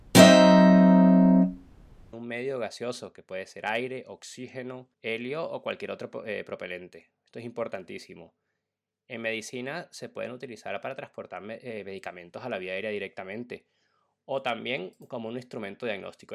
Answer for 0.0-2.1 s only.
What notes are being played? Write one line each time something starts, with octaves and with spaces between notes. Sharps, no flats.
F#3 C4 D#4 C5 D#5 E5